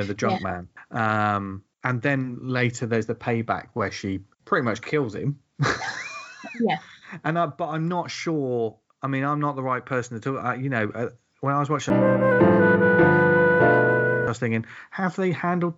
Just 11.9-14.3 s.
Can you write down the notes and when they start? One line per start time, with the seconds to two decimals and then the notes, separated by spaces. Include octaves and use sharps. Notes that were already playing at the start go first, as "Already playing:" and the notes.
Already playing: C2 B2 G3 D4
11.99 C5
12.19 C5
12.31 B4
12.39 A1 G2 F3 A3 C5
12.60 B4
12.79 B4
12.99 G1 G2 D3 F3
13.60 B2 A3 D4 F4